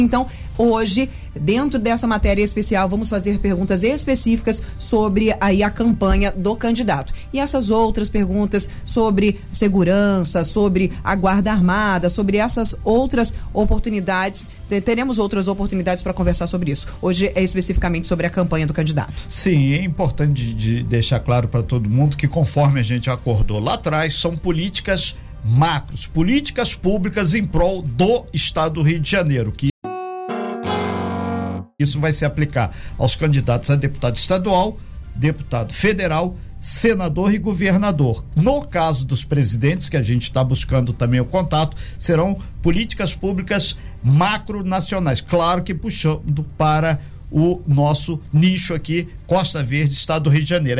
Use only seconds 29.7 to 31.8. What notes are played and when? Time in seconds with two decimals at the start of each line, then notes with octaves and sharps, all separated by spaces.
29.84 F#4
30.29 G3 A#3
30.64 F#2 A2 G#3 B3 G#4